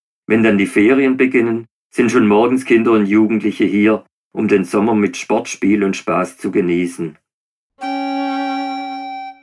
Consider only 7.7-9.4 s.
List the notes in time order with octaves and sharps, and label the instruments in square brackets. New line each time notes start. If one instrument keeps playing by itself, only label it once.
[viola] C#4 [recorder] G5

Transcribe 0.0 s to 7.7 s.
Wenn dann die Ferien beginnen, sind schon morgens Kinder und Jugendliche hier, um den Sommer mit Sport, Spiel und Spaß zu genießen.